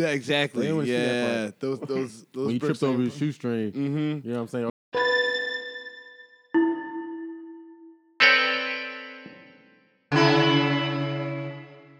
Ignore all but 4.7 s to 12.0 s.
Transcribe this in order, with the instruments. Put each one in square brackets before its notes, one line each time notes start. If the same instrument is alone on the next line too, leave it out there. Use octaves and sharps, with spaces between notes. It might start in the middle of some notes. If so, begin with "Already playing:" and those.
[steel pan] B4 [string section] A6
[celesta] E4
[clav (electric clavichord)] C4 A4 B4 C#5 D5 G5
[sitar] C#3 E4